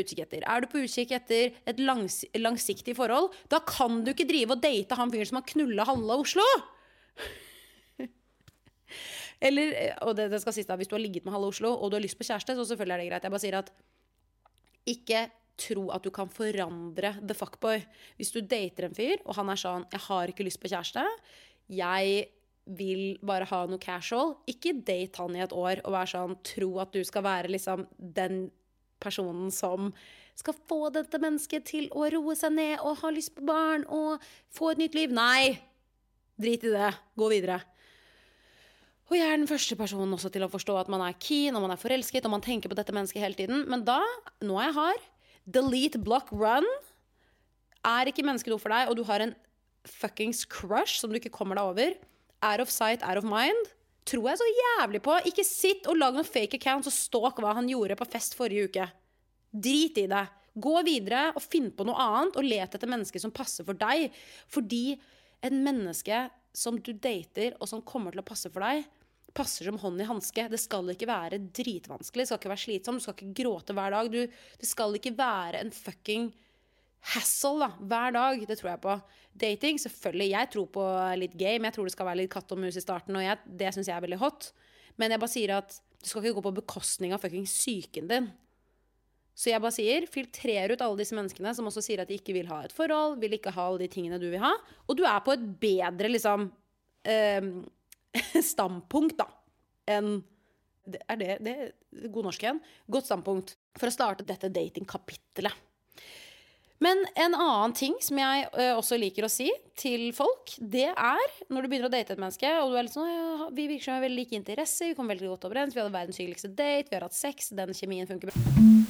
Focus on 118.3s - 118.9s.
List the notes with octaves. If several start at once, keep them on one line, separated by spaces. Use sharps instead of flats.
A#2
C#3
A3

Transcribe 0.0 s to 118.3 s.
utkikk etter. Er du på utkikk etter et langs langsiktig forhold, da kan du ikke drive og date han fyren som har knulla halve Oslo! Eller, og det, det skal sies da, hvis du har ligget med halve Oslo, og du har lyst på kjæreste, så selvfølgelig er det greit. Jeg bare sier at ikke tro at du kan forandre the fuckboy. Hvis du dater en fyr, og han er sånn 'Jeg har ikke lyst på kjæreste', jeg vil bare ha noe casual. Ikke date han i et år og være sånn, tro at du skal være liksom den personen som skal få dette mennesket til å roe seg ned og ha lyst på barn og få et nytt liv. Nei! Drit i det. Gå videre. Og jeg er den første personen også til å forstå at man er keen og man er forelsket og man tenker på dette mennesket hele tiden. Men da, nå er jeg hard, delete, block, run. Er ikke mennesket noe for deg, og du har en fuckings crush som du ikke kommer deg over, out of sight, out of mind, tror jeg så jævlig på. Ikke sitt og lag noen fake accounts og stalk hva han gjorde på fest forrige uke. Drit i det. Gå videre og finn på noe annet og let etter mennesker som passer for deg. Fordi en menneske som du dater, og som kommer til å passe for deg, passer som hånd i hanske. Det skal ikke være dritvanskelig, det skal ikke være slitsomt, du skal ikke gråte hver dag. Du, det skal ikke være en fucking hassle da, hver dag. Det tror jeg på. Dating, selvfølgelig. Jeg tror på litt game. Jeg tror det skal være litt katt og mus i starten, og jeg, det syns jeg er veldig hot. Men jeg bare sier at du skal ikke gå på bekostning av fucking psyken din. Så jeg bare sier, filtrer ut alle disse menneskene som også sier at de ikke vil ha et forhold, vil ikke ha alle de tingene du vil ha, og du er på et bedre, liksom eh, standpunkt, da, enn Er det, det god norsk igjen? Godt standpunkt for å starte dette datingkapittelet. Men en annen ting som jeg også liker å si til folk, det er når du begynner å date et menneske, og du er litt sånn ja, Vi virker som vi har veldig like interesser, vi kommer veldig godt overens, vi hadde verdens hyggeligste date, vi har hatt sex, den kjemien funker